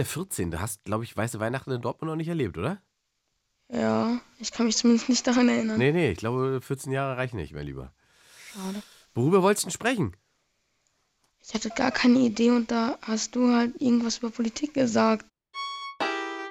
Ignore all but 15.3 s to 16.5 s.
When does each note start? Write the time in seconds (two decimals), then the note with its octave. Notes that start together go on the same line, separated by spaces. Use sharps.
15.55 C#6
16.00 E4 G4 G#4 A#4